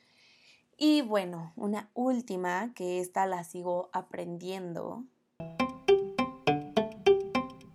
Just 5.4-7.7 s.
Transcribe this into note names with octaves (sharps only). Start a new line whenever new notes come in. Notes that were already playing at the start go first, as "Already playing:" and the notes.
Already playing: E3
C4
G4
C4
D3
A3
G4
C4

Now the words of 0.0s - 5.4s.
Y bueno, una última, que esta la sigo aprendiendo